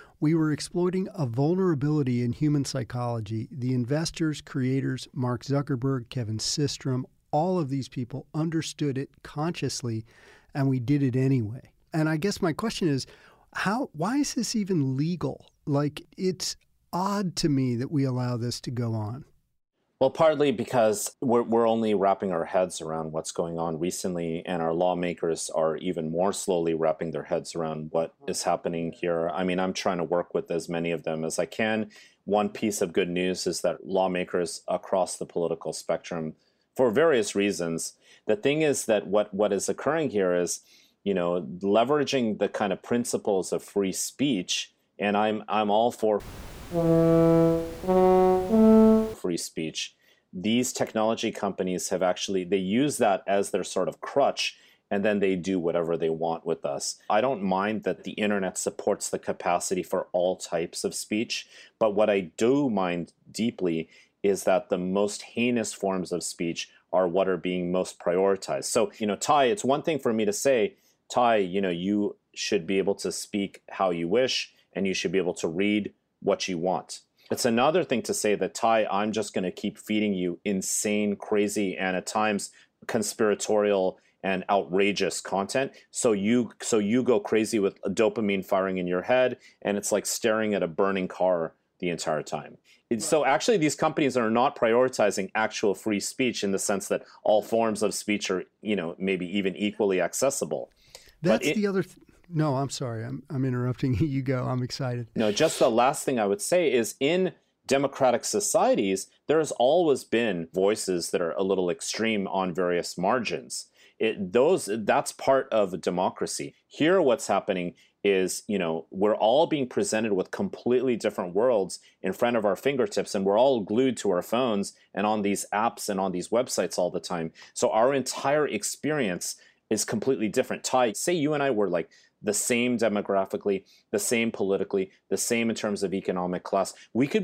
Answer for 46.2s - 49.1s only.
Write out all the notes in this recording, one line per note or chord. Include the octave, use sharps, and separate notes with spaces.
E3
F#3
A3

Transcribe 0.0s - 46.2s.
we were exploiting a vulnerability in human psychology. The investors, creators, Mark Zuckerberg, Kevin Systrom, all of these people understood it consciously and we did it anyway. And I guess my question is how why is this even legal? Like it's odd to me that we allow this to go on. Well, partly because we're, we're only wrapping our heads around what's going on recently, and our lawmakers are even more slowly wrapping their heads around what is happening here. I mean, I'm trying to work with as many of them as I can. One piece of good news is that lawmakers across the political spectrum for various reasons. The thing is that what, what is occurring here is, you know, leveraging the kind of principles of free speech, and I'm I'm all for